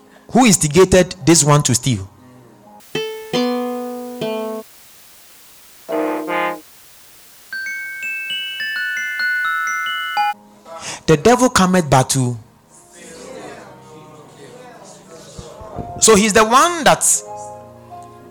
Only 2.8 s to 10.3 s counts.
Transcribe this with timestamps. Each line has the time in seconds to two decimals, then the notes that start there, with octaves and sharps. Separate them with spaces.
2.95 A4
3.33 B3 C6 D6
4.21 A3
5.89 A#1 G2 F3 D#4 A#4 E5
6.28 F3 G#3
7.53 G6
7.66 C#7
8.03 E7
8.30 F#7
8.60 A6
8.76 F#6
8.97 C7
9.20 F#6
9.45 E6
9.67 C7
9.86 F#7
10.17 G#5